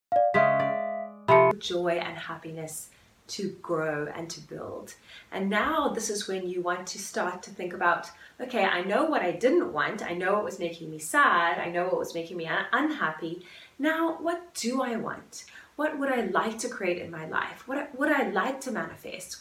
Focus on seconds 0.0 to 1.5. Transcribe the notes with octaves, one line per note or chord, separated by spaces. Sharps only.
D5 F5
C#3 G#3 C#4 E5 F5 B6
D5
C3 F3 A4 B5 C#7